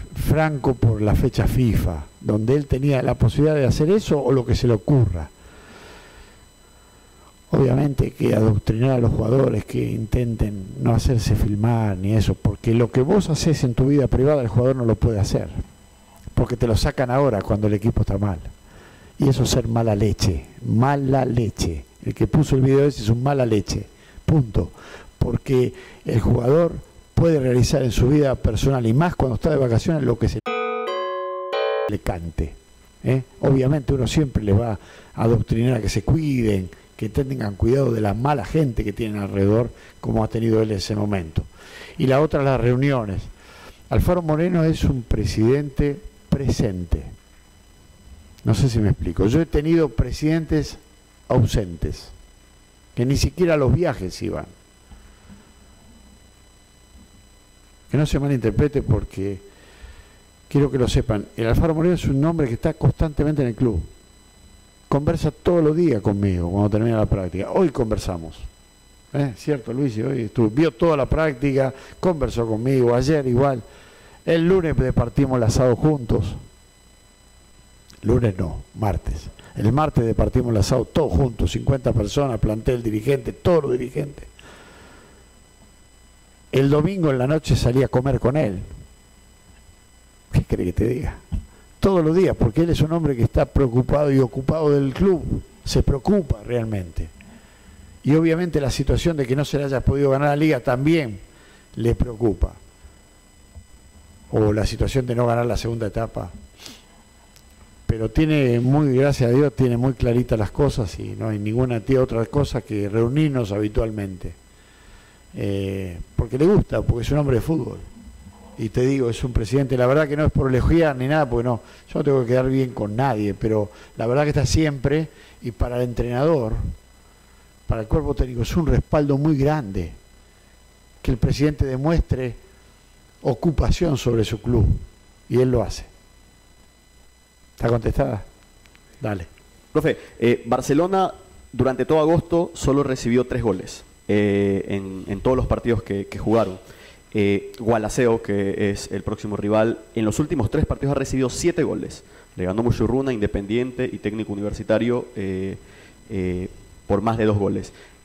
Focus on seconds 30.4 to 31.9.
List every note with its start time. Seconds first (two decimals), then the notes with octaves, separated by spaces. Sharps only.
30.46 A#3 A4 B4 F#5 D#6
30.87 F#4 C#5 C6
31.53 A4 B4 C#5 D#5 G5 C6